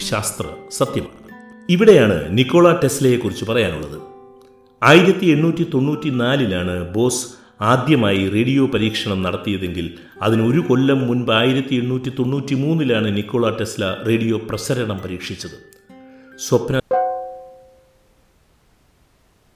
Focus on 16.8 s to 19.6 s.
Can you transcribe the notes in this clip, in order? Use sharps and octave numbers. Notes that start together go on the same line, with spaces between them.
C5 F#5